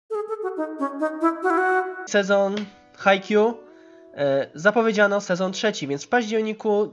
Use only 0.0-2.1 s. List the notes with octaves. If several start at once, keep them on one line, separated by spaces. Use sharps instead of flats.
A4
G#4
A4
F#4
D#4
C#4
D#4
E4
F#4
E4
F#4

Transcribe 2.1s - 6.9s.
sezon Haikyuu. E, zapowiedziano sezon trzeci, więc w październiku